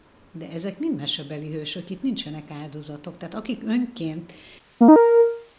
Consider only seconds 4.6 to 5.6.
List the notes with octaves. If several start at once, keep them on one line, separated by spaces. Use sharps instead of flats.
A#3
D#4
A#4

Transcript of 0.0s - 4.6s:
De ezek mind mesebeli hősök, itt nincsenek áldozatok. Tehát akik önként